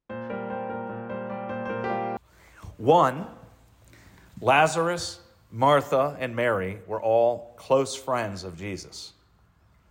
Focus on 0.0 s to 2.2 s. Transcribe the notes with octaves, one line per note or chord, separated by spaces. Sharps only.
A#2 C5
G3 A#4
G3 C5
A#2 A#4
A#2
G3 C5
G3 D5
A#2 C5
C5
A#2 A#4
G4
G3 F4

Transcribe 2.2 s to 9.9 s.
One, Lazarus, Martha, and Mary were all close friends of Jesus.